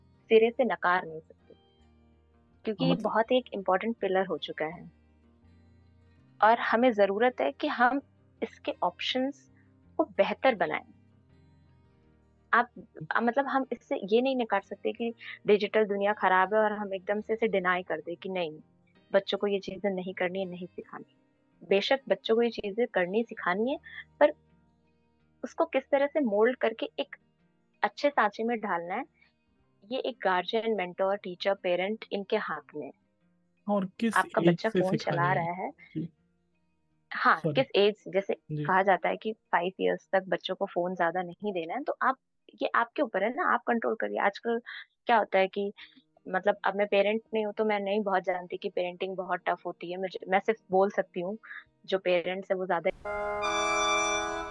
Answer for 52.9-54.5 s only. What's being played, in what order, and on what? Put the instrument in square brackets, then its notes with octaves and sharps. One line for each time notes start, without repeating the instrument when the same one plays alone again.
[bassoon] G#3 [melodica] F5
[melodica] E4 E5 F#5 [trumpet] D6